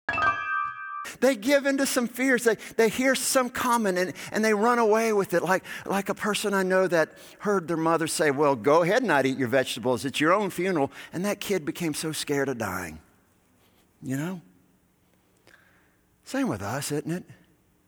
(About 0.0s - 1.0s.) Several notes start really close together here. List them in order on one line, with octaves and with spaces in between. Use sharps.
G#6 E7 D#6 G6 D6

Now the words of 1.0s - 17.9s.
They give into some fears. They, they hear some comment and, and they run away with it. Like, like a person I know that heard their mother say, Well, go ahead and not eat your vegetables. It's your own funeral. And that kid became so scared of dying. You know? Same with us, isn't it?